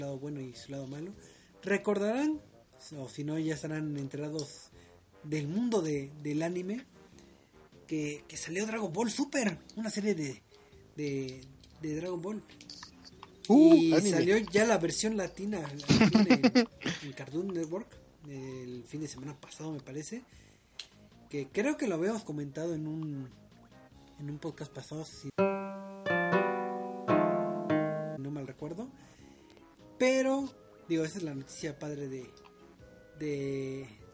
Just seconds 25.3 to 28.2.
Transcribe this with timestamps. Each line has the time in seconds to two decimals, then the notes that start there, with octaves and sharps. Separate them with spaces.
25.38 G3
26.06 F3 D5
26.32 G3 B3 F#4
27.08 D#3 F3 G#3 A3
27.70 D#3